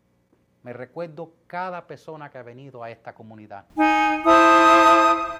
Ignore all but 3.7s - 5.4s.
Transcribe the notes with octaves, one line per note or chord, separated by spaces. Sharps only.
D#4 G#5
E4 C5 A5 D#6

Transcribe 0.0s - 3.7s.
Me recuerdo cada persona que ha venido a esta comunidad.